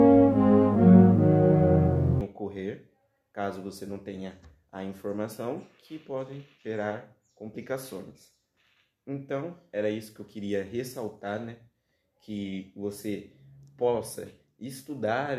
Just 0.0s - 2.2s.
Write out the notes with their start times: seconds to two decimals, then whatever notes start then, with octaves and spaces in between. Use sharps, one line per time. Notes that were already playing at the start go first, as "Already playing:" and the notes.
Already playing: G#2 A#3 C#4
0.35 G#3 C4
0.77 F#3 A#3
1.20 D#3 F#3
1.63 F2 C3